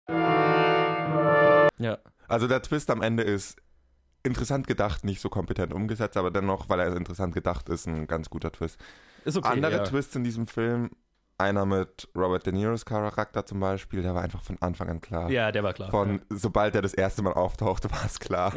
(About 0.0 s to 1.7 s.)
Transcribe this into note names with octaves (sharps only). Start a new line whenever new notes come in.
E3 D#4 F#4 A4 D5 F5
D#3
E3
D#3
E3 F4 A4 D5
D#3 F3
D#3 F3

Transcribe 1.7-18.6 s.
Ja. Also der Twist am Ende ist interessant gedacht, nicht so kompetent umgesetzt, aber dennoch, weil er interessant gedacht ist, ein ganz guter Twist. Ist okay. Andere ja. Twists in diesem Film, einer mit Robert De Niros Charakter zum Beispiel, der war einfach von Anfang an klar. Ja, der war klar. Von sobald er das erste Mal auftauchte, war es klar.